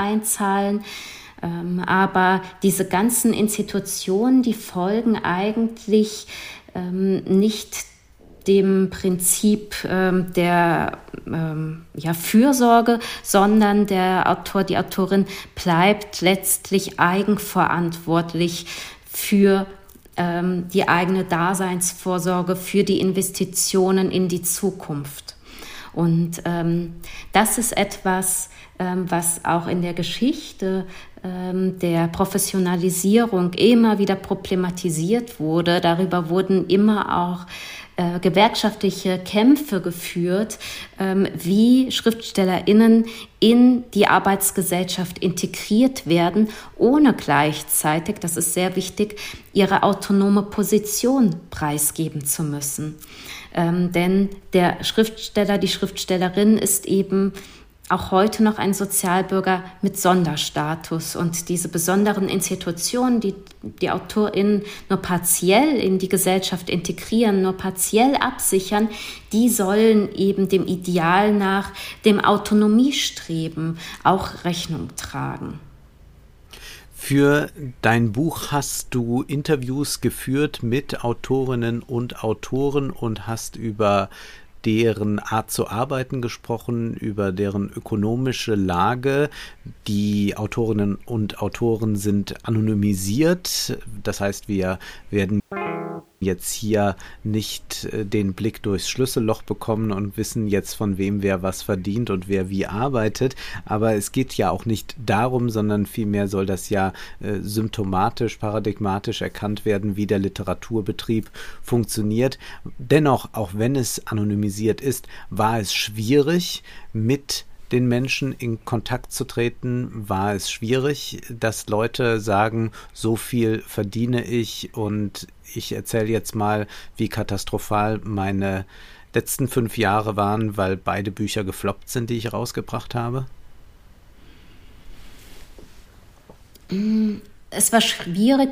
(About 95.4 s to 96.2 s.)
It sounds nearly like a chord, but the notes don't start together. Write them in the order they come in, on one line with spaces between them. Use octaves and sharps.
G3 F4 G#4 E3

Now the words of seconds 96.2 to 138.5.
jetzt hier nicht äh, den Blick durchs Schlüsselloch bekommen und wissen jetzt, von wem wer was verdient und wer wie arbeitet. Aber es geht ja auch nicht darum, sondern vielmehr soll das ja äh, symptomatisch, paradigmatisch erkannt werden, wie der Literaturbetrieb funktioniert. Dennoch, auch wenn es anonymisiert ist, war es schwierig, mit den Menschen in Kontakt zu treten? War es schwierig, dass Leute sagen, so viel verdiene ich und ich erzähle jetzt mal, wie katastrophal meine letzten fünf Jahre waren, weil beide Bücher gefloppt sind, die ich rausgebracht habe? Es war schwierig